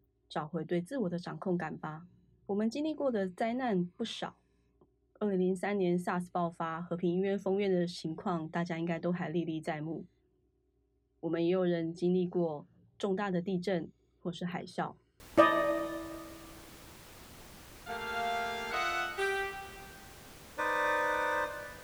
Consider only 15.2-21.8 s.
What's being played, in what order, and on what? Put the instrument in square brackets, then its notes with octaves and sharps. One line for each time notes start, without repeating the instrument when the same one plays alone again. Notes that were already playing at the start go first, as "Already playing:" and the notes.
[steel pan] E4 D5 D#5
[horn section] A3 A#3 G4 F5
F4 D#5 E5 F#5
G4
[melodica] D#4 B4 C5 D5